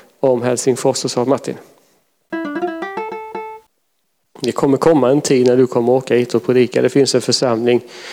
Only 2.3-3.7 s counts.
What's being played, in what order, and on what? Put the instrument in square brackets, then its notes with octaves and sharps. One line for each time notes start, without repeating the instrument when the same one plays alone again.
[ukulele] E4
D4
E4
F4
E4
G4
A4
A4
A4